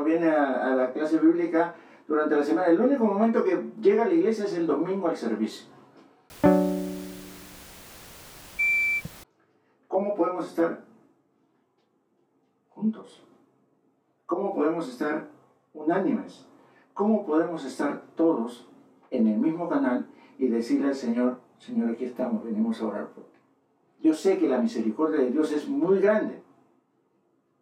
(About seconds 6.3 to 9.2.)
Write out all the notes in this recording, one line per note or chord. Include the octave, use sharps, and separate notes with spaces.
F#3 D4
D7